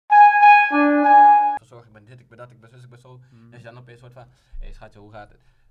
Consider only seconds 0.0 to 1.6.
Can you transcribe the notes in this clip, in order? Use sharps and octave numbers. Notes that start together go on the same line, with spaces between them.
G#5
G#5
D4
G#5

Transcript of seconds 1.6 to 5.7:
verzorgen, ik ben dit, ik ben dat, ik ben zus, ik ben zo. Mm. En als je dan opeens wordt van, hé hey, schatje, hoe gaat het?